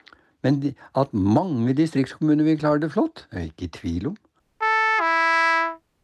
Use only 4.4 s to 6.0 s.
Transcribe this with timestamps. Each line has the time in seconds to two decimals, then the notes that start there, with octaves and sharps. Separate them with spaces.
4.62 A4
5.01 E4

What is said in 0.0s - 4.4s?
Men at mange distriktskommuner vil klare det flott, er jeg ikke i tvil om.